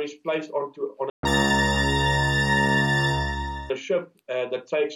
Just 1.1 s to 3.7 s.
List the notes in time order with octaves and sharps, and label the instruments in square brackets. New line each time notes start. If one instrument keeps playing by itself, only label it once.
[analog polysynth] C#2 A#5 A6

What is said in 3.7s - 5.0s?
a ship uh, that takes